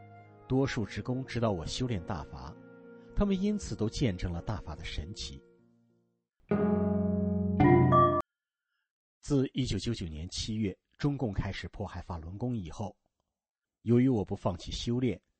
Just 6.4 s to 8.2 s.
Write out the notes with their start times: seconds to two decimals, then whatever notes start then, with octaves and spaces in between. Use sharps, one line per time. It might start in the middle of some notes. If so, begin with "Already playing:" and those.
6.51 F#2 G#3
7.60 C3 D4 F4 F#5
7.92 D#5 D6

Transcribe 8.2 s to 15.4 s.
自一九九九年七月中共开始迫害法轮功以后，由于我不放弃修炼，